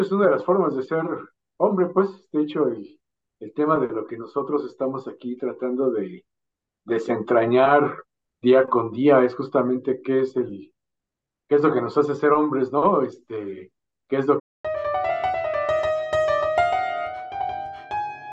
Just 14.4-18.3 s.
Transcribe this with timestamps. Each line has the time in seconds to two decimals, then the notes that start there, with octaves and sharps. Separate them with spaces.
14.65 D#5
14.74 D5
14.84 D5
14.94 F#5
15.04 E5
15.09 F5
15.24 F#5
15.34 E5
15.44 D#5
15.54 D5
15.69 D#5
15.83 D#5
16.13 D#5
16.28 D5
16.42 D#5
16.58 F5
16.72 F#5
17.32 G5
17.41 F#5
17.49 G5
17.91 G#5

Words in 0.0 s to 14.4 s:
es una de las formas de ser hombre, pues, de hecho, el, el tema de lo que nosotros estamos aquí tratando de desentrañar día con día es justamente qué es el, qué es lo que nos hace ser hombres, ¿no? Este, qué es lo